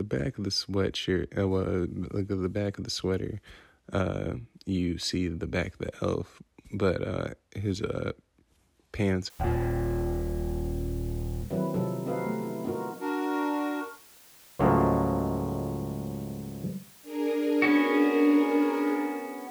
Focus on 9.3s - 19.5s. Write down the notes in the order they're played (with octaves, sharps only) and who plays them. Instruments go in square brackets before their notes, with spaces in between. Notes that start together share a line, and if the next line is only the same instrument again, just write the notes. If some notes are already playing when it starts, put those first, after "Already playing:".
[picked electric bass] D#1 A#2
[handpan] D#3 F#3 A#3 C4 E4 B4
C3 F3 F#3 D#4 A4
C4 D#4 F#4 A4 B4 F5
A3 B3
E4
B3 D#4 F4 F#4 A#4
[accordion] D4 F#4 A#4
[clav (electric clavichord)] C#2 G#2 F3 F#3 A3 A#3
[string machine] D4 G#4 A#4
[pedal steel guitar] B3 C#4 F#4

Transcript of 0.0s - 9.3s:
the back of the sweatshirt, uh, well, look at the back of the sweater, uh, you see the back of the elf, but uh, his uh, pants